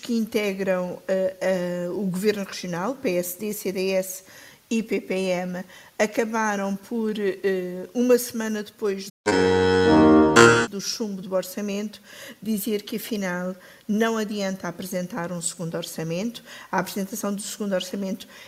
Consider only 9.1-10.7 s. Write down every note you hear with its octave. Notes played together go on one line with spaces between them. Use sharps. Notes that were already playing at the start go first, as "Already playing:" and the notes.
G#2
F#2
D#2 D#3 A#3 D#4
A#2